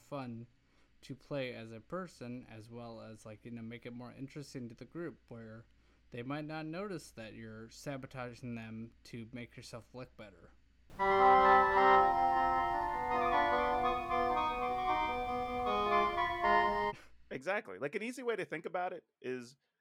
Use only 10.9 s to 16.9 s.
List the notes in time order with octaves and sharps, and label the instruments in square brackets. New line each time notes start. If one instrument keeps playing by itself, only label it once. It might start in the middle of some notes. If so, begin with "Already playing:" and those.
[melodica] G3 B5
C6
C4 B5
G3 C6
A5 B5
G3
B5
C4 A#5 C6
F4
C4
F4
F4
D4
B3
F4 D#6
D6
D4 B5 C#6
B3 C#6
C6 D6
F4
C#6 D#6
F4
B3 C6 D6
D#4
C#6 D#6
B3
C6 D6
F#4
C#6
D#4 C6 D6
B3
B3
B3
G#3 C#6 D#6
F4
C6 D6
F4
B5 C#6
F4
G#3 A#5 C6
G#3